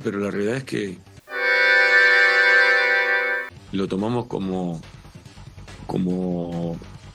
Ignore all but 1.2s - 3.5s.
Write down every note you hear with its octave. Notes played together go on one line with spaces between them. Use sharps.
C4 F#4 G4 B4 C5 D5